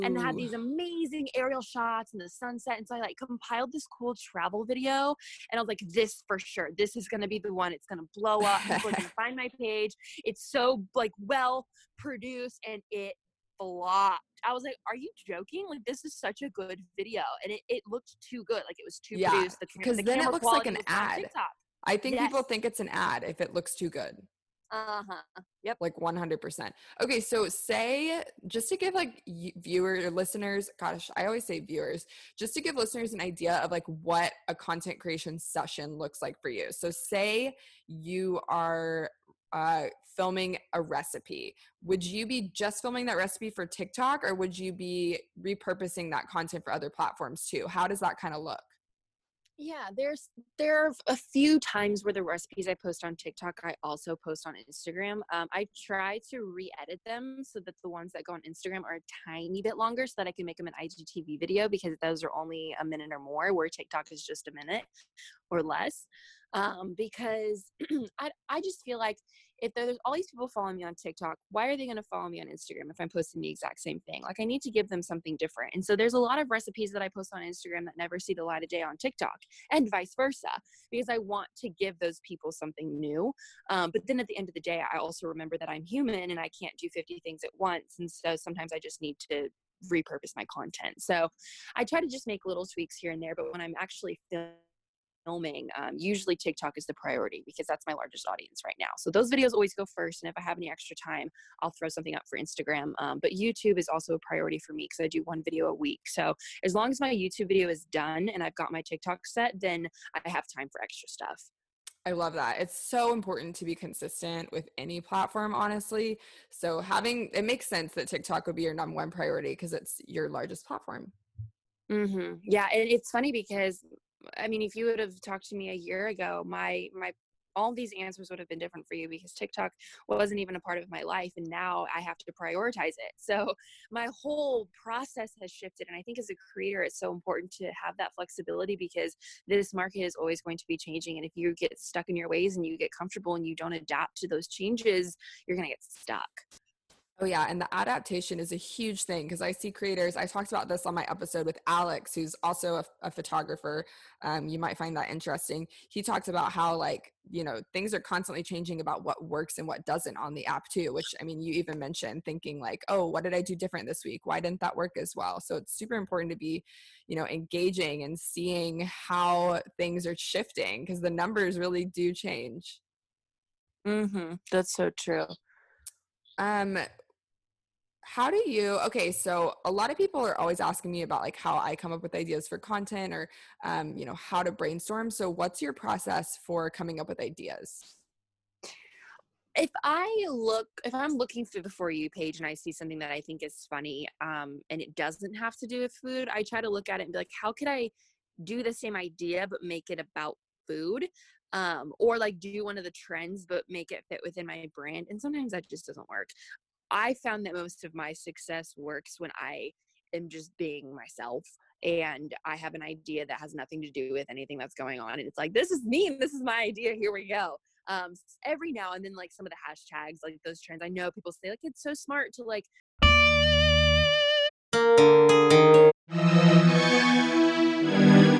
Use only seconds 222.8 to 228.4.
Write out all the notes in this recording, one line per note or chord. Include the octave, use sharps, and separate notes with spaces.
D#2 D5
A#3
D3
G#4
D#3
C#5
E3 F3 D#5 E6
B3 G#5 C#6 G6 A6 C#7
E4
D#3 G3 B3 D4 G#6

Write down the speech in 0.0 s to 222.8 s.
and had these amazing aerial shots and the sunset. And so I like compiled this cool travel video and I was like, this for sure. This is going to be the one. It's going to blow up. People are going to find my page. It's so like well produced and it flopped. I was like, "Are you joking? Like, this is such a good video, and it, it looked too good. Like, it was too yeah, produced. Because the, then it looks like an ad. I think yes. people think it's an ad if it looks too good. Uh huh. Yep. Like 100%. Okay. So, say, just to give like viewers or listeners, gosh, I always say viewers, just to give listeners an idea of like what a content creation session looks like for you. So, say you are uh, filming a recipe, would you be just filming that recipe for TikTok or would you be repurposing that content for other platforms too? How does that kind of look? Yeah, there's there are a few times where the recipes I post on TikTok I also post on Instagram. Um, I try to re-edit them so that the ones that go on Instagram are a tiny bit longer, so that I can make them an IGTV video because those are only a minute or more, where TikTok is just a minute or less um, because I, I just feel like if there's all these people following me on TikTok, why are they going to follow me on Instagram if I'm posting the exact same thing? Like I need to give them something different. And so there's a lot of recipes that I post on Instagram that never see the light of day on TikTok and vice versa because I want to give those people something new. Um, but then at the end of the day, I also remember that I'm human and I can't do 50 things at once. And so sometimes I just need to repurpose my content. So I try to just make little tweaks here and there. But when I'm actually filming, um, usually TikTok is the priority because that's my largest audience right now. So those videos always go first. And if I have any extra time, I'll throw something up for Instagram. Um, but YouTube is also a priority for me because I do one video a week. So as long as my YouTube video is done and I've got my TikTok set, then I have time for extra stuff. I love that. It's so important to be consistent with any platform, honestly. So having it makes sense that TikTok would be your number one priority because it's your largest platform. Mm-hmm. Yeah, and it's funny because I mean, if you would have talked to me a year ago, my my all these answers would have been different for you because TikTok wasn't even a part of my life and now I have to prioritize it. So my whole process has shifted and I think as a creator it's so important to have that flexibility because this market is always going to be changing and if you get stuck in your ways and you get comfortable and you don't adapt to those changes, you're going to get stuck. Oh, yeah. And the adaptation is a huge thing because I see creators. I talked about this on my episode with Alex, who's also a, a photographer. Um, you might find that interesting. He talks about how, like, you know, things are constantly changing about what works and what doesn't on the app, too, which I mean, you even mentioned thinking, like, oh, what did I do different this week? Why didn't that work as well? So it's super important to be, you know, engaging and seeing how things are shifting because the numbers really do change. Mm-hmm. That's so true. Um, how do you okay so a lot of people are always asking me about like how i come up with ideas for content or um, you know how to brainstorm so what's your process for coming up with ideas if I look, if I'm looking through the For You page and I see something that I think is funny, um, and it doesn't have to do with food, I try to look at it and be like, how could I do the same idea but make it about food? Um, or like do one of the trends but make it fit within my brand. And sometimes that just doesn't work. I found that most of my success works when I am just being myself and I have an idea that has nothing to do with anything that's going on. And it's like, this is me, this is my idea, here we go um, every now and then like some of the hashtags like those trends i know people say like it's so smart to like